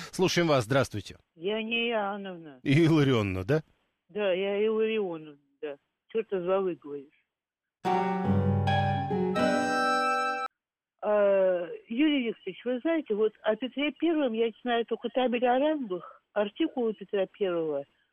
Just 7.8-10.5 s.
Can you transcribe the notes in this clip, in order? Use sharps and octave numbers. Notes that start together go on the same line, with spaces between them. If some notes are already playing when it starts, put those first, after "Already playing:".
F#3 F#4 G4
G2 C#3
D5 G5 G#5
F#3 G#4
B3 D4 B4 D#5 G5 E6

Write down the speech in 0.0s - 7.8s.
Слушаем вас, здравствуйте. Я не Иоанновна. Илларионовна, да? Да, я Илларионовна, да. Что ты за вы говоришь?